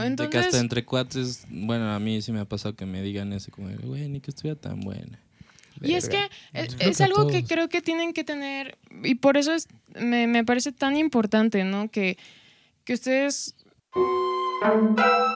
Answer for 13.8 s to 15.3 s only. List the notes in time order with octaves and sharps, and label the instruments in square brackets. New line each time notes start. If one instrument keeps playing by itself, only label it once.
[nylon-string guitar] B3 F#4 [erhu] C6
[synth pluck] G#3 A3
[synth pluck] B4 F5 G5 [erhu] E6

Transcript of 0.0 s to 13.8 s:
De que hasta entonces... entre cuates, bueno, a mí sí me ha pasado que me digan eso, como, güey, ni que estuviera tan buena. Y es que Verga. es, es algo que creo que tienen que tener, y por eso es, me, me parece tan importante, ¿no? Que, que ustedes